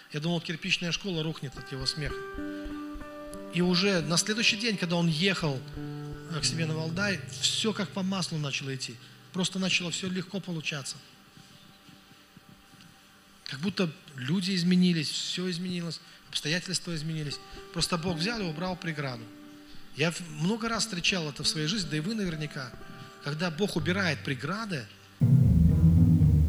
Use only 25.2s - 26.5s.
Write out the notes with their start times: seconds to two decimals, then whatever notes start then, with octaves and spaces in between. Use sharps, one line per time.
25.21 A2 C3 E3 A#3
25.45 G#1 D#2 E3 F#3
25.67 F2 D#3 E3
25.96 G#2 E3 B3 D4
26.20 D#2 A2 D3 D#3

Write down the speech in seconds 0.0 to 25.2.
Я думал, кирпичная школа рухнет от его смеха. И уже на следующий день, когда он ехал к себе на Валдай, все как по маслу начало идти. Просто начало все легко получаться. Как будто люди изменились, все изменилось, обстоятельства изменились. Просто Бог взял и убрал преграду. Я много раз встречал это в своей жизни, да и вы наверняка. Когда Бог убирает преграды,